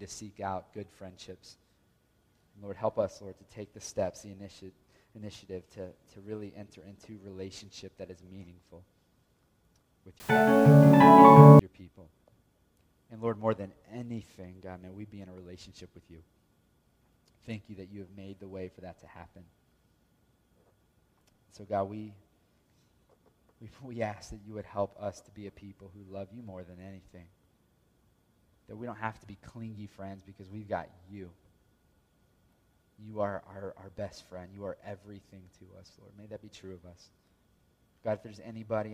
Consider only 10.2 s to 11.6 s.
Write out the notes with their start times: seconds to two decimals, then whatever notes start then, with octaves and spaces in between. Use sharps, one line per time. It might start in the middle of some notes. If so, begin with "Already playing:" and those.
10.29 A3 F#5 A5
10.47 C#4
10.65 D3
10.82 F#3
10.93 A5
11.00 A3 G#5 B5
11.17 C#4
11.23 A5 C#6
11.36 D3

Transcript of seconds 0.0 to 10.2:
to seek out good friendships. And Lord, help us, Lord, to take the steps, the initiative initiative to, to really enter into relationship that is meaningful with